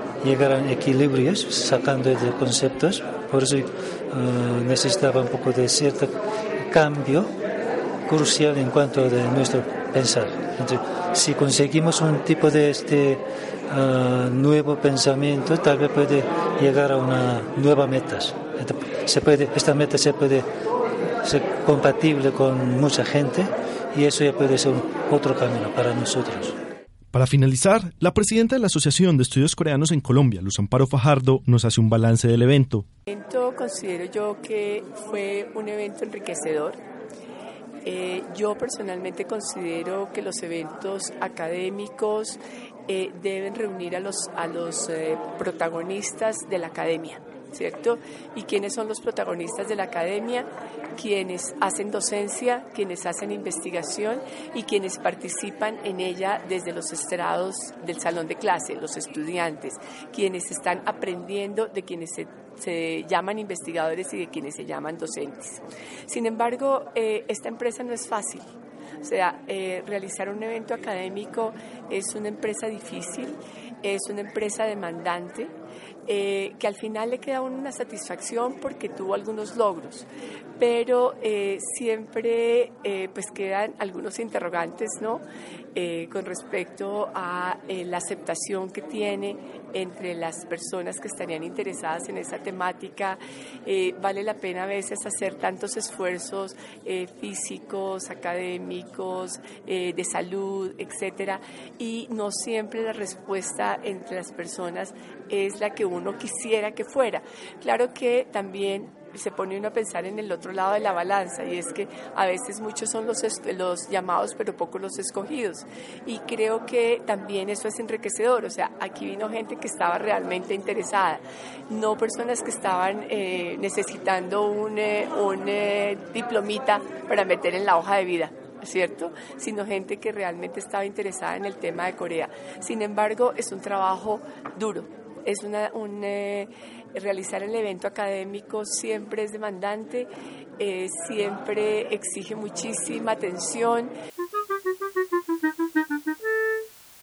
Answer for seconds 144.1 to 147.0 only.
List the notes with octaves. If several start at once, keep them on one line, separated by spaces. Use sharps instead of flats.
F4
G#4
G4
F#4
G4
F#4
F4
E4
D#4
E4
D#4
D4
D#4
A4